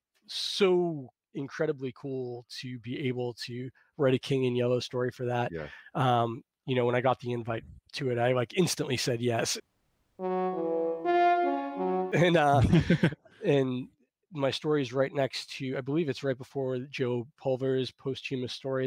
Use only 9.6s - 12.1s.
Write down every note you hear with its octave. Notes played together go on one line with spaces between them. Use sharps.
F#3
E3
F4
C#4
F#3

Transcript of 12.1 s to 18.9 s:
and uh, and my story is right next to, I believe it's right before Joe Pulver's posthumous story